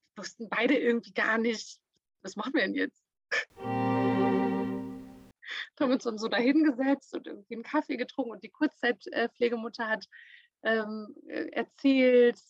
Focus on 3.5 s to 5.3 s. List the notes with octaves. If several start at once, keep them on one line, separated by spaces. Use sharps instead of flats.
A#2 G3 C4 G4 A#4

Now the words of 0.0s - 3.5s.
wussten beide irgendwie gar nicht, was machen wir denn jetzt?